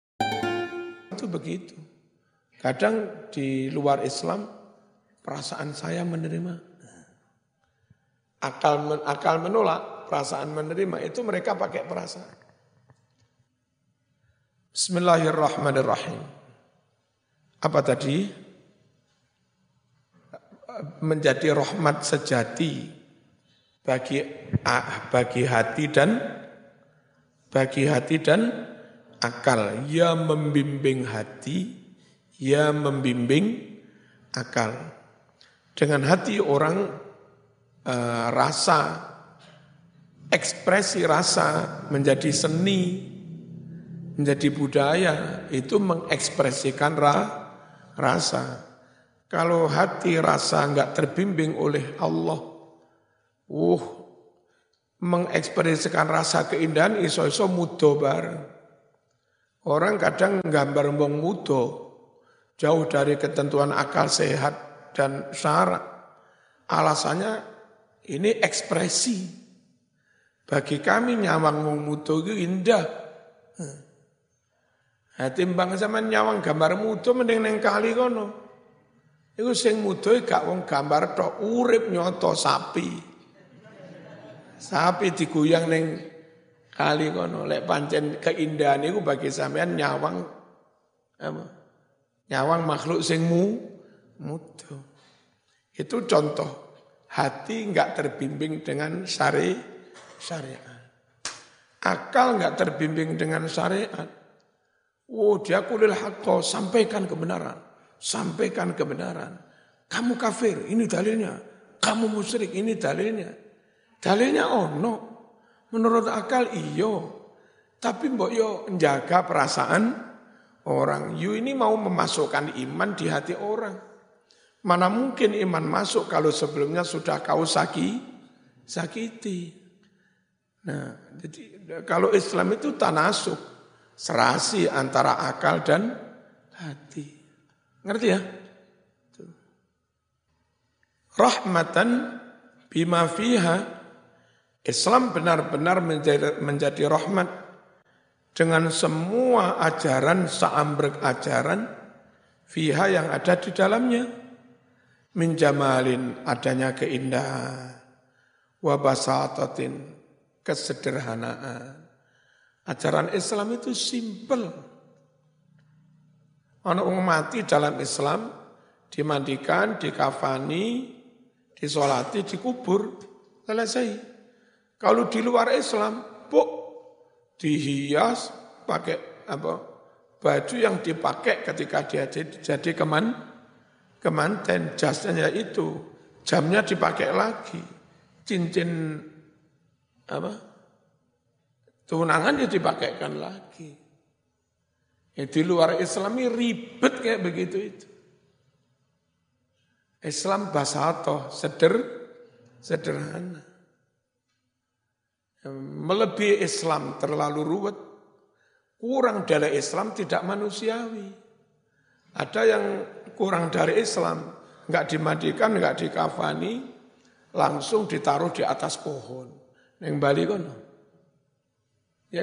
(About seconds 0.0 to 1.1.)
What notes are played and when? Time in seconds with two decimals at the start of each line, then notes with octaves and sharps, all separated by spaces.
0.20 G5
0.32 A4
0.43 F4